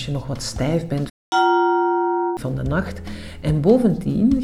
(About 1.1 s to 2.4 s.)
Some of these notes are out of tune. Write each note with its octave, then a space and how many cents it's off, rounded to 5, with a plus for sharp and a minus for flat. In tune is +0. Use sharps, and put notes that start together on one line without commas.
F4 +0 F#5 +35 A#5 +10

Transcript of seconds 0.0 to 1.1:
je nog wat stijf bent